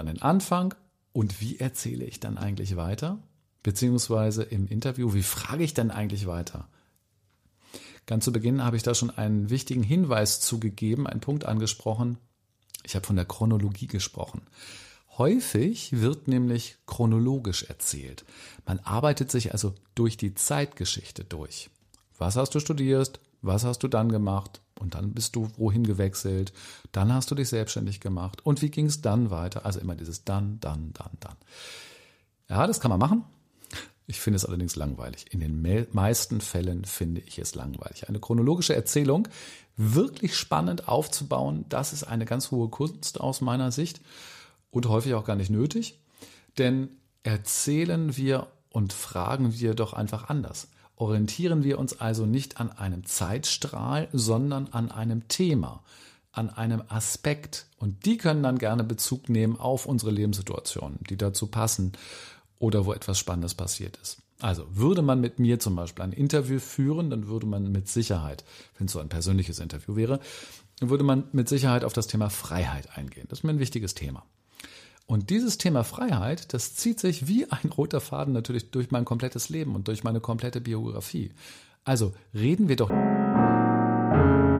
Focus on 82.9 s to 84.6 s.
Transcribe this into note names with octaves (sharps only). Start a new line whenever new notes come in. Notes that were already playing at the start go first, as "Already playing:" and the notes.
Already playing: C#2 C3 F#3 A3 C4
A#2 F#3 C4 D#4
F2 C#3 A3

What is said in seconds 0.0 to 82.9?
an den Anfang. Und wie erzähle ich dann eigentlich weiter? Beziehungsweise im Interview, wie frage ich dann eigentlich weiter? Ganz zu Beginn habe ich da schon einen wichtigen Hinweis zugegeben, einen Punkt angesprochen. Ich habe von der Chronologie gesprochen. Häufig wird nämlich chronologisch erzählt. Man arbeitet sich also durch die Zeitgeschichte durch. Was hast du studiert? Was hast du dann gemacht? Und dann bist du wohin gewechselt? Dann hast du dich selbstständig gemacht. Und wie ging es dann weiter? Also immer dieses dann, dann, dann, dann. Ja, das kann man machen. Ich finde es allerdings langweilig. In den meisten Fällen finde ich es langweilig. Eine chronologische Erzählung wirklich spannend aufzubauen, das ist eine ganz hohe Kunst aus meiner Sicht und häufig auch gar nicht nötig, denn erzählen wir und fragen wir doch einfach anders. Orientieren wir uns also nicht an einem Zeitstrahl, sondern an einem Thema, an einem Aspekt. Und die können dann gerne Bezug nehmen auf unsere Lebenssituationen, die dazu passen oder wo etwas Spannendes passiert ist. Also würde man mit mir zum Beispiel ein Interview führen, dann würde man mit Sicherheit, wenn es so ein persönliches Interview wäre, würde man mit Sicherheit auf das Thema Freiheit eingehen. Das ist mir ein wichtiges Thema. Und dieses Thema Freiheit, das zieht sich wie ein roter Faden natürlich durch mein komplettes Leben und durch meine komplette Biografie. Also reden wir doch